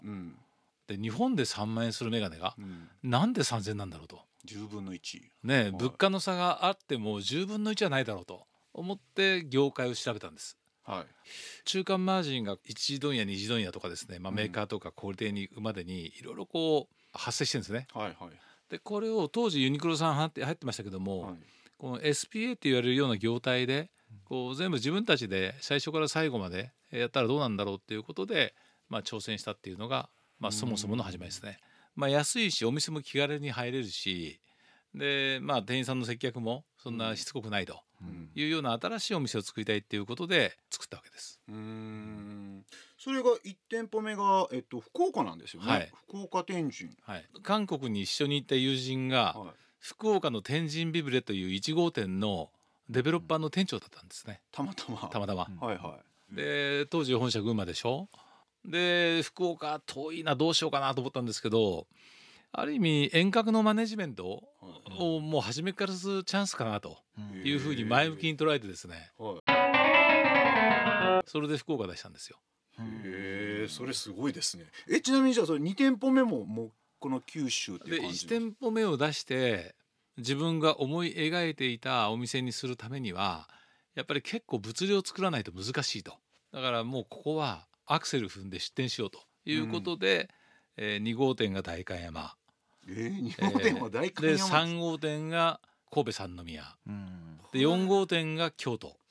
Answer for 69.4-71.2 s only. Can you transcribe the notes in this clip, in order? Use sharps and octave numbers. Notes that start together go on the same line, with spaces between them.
B3 C#4
C4 D4
C#4 D#4
D4 E4
C#4 D#4
C4 D4
B3 C#4
A#3 C4
A3 B3
G#3 A#3
G#3 A#3
F#3